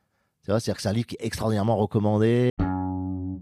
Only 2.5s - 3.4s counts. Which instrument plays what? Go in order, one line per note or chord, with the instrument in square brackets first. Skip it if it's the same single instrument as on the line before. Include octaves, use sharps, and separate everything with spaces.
[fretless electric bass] F#2